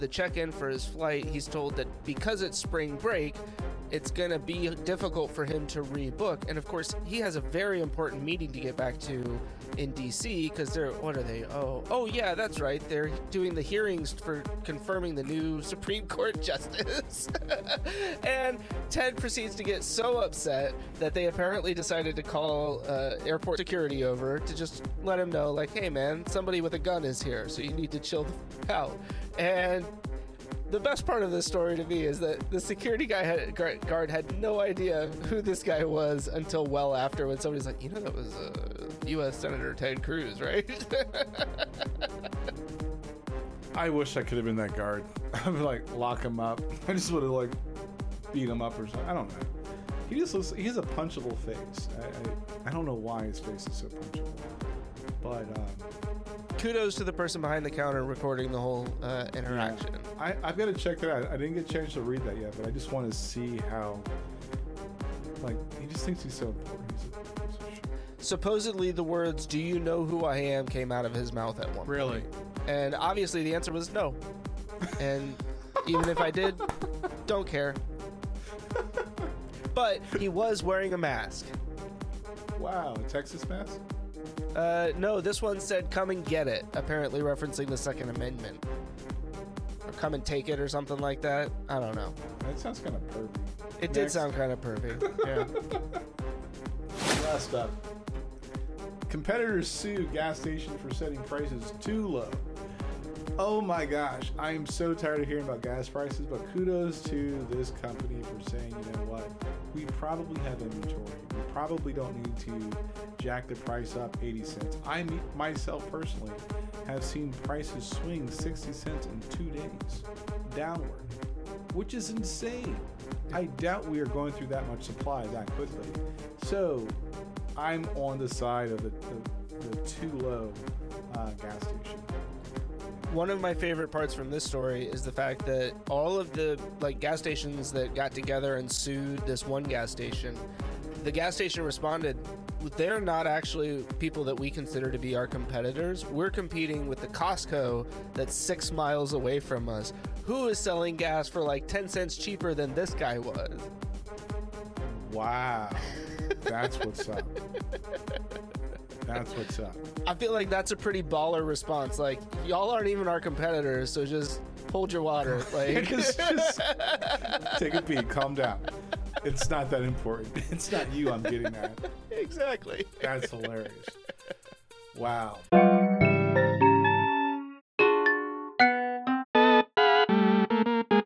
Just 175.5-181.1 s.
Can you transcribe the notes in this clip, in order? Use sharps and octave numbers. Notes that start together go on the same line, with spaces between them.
F#3 G3 F4 B4 D#5 F#5 C#7
G#2 C#3 E3 G3 E5 C#7 E7
C5 A#5 A6 A#6
C#4 G4 A#5 E7
A5
D4 F4 F#4 G#4
A6
B3 F#5 F#6 C#7
C4
B3 A4 D#5 A5
G#4 F5 F#5 B5
G3 A3
A3 A#3
A#3
G#3 A#3 G#4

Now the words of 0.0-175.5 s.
the check in for his flight. He's told that because it's spring break, it's going to be difficult for him to rebook. And of course, he has a very important meeting to get back to in DC because they're, what are they? Oh, oh, yeah, that's right. They're doing the hearings for confirming the new Supreme Court justice. and Ted proceeds to get so upset that they apparently decided to call uh, airport security over to just let him know, like, hey man, somebody with a gun is here, so you need to chill out. And the best part of this story to me is that the security guy had, guard had no idea who this guy was until well after when somebody's like, you know, that was uh, U.S. Senator Ted Cruz, right? I wish I could have been that guard. I would like lock him up. I just would have like beat him up or something. I don't know. He just looks. He has a punchable face. I, I, I don't know why his face is so punchable. But um, Kudos to the person behind the counter recording the whole uh, interaction. I, I've got to check that out. I didn't get a chance to read that yet, but I just want to see how. Like he just thinks he's so important. He's a, piece of. Supposedly, the words "Do you know who I am?" came out of his mouth at one. Really? point. And obviously, the answer was no. And even if I did, don't care. But he was wearing a mask. Wow, a Texas mask. Uh, no, this one said "Come and get it," apparently referencing the Second Amendment, or "Come and take it" or something like that. I don't know. That sounds kind of pervy. It did Next. sound kind of pervy. Yeah. Last up. Competitors sue gas station for setting prices too low. Oh my gosh, I am so tired of hearing about gas prices, but kudos to this company for saying, you know what, we probably have inventory. We probably don't need to jack the price up 80 cents. I myself personally have seen prices swing 60 cents in two days downward, which is insane. I doubt we are going through that much supply that quickly. So I'm on the side of the, the, the too low uh, gas station one of my favorite parts from this story is the fact that all of the like gas stations that got together and sued this one gas station, the gas station responded, they're not actually people that we consider to be our competitors. We're competing with the Costco that's six miles away from us, who is selling gas for like 10 cents cheaper than this guy was. Wow. That's what's up. That's what's up. I feel like that's a pretty baller response. Like y'all aren't even our competitors, so just hold your water. Like just, just take a beat, calm down. It's not that important. It's not you I'm getting at. Exactly. That's hilarious. Wow.